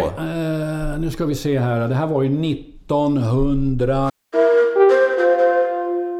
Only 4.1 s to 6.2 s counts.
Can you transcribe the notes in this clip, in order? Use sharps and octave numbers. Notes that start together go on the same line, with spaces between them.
E4 A#4
G4
C5
F4 C5
C5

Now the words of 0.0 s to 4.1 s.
var du då? Eh, nu ska vi se här. Det här var ju 1900...